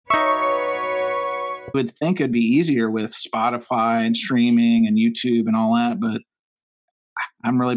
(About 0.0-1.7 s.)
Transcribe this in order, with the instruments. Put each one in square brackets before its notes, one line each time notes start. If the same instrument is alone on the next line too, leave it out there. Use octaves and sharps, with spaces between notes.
[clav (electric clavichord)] D#4 E5 [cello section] F#4 B4 C#5 [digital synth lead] C#6